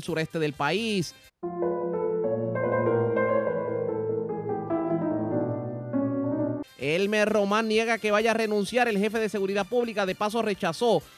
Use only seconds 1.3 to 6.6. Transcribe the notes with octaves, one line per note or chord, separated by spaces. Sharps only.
F3 F4
F3 B4
F3
A4
F3
A#2 C#5
F3
C5
A#2 B4
C5
A2 A#4
A2
C5
A2 C#5
C5
E3 B4
A2 A#4
A#4
E3 A4
A2 A#4
E3 G#4
E3 G4
E3 E4
E3 E4
D#4
A2
B2 D4
B2
B2
B2 C#4
B2
D4
D#4
B2 D4